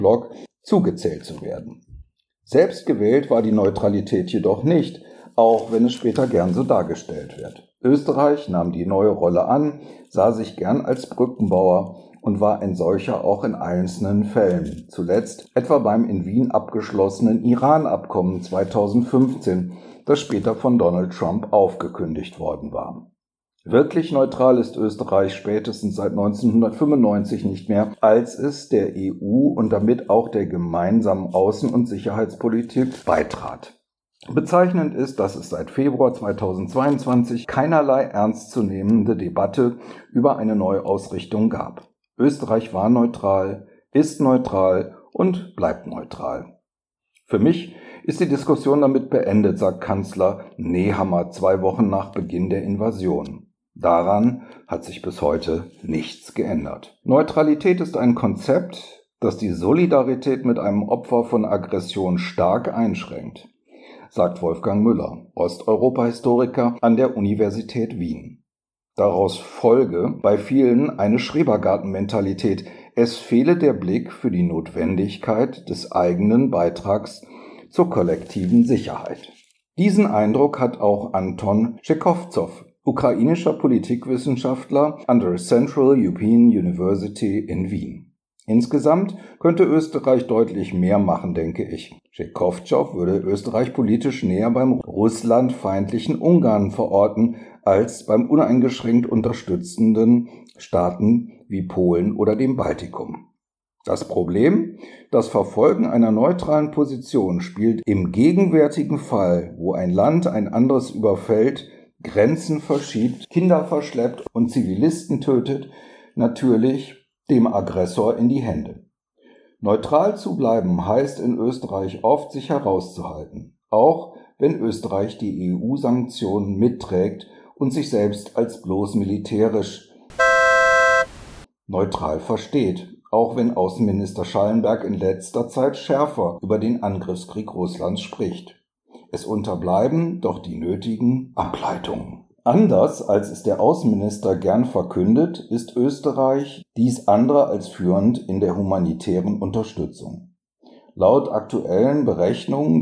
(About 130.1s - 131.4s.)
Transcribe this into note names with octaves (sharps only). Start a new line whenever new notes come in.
C5 E5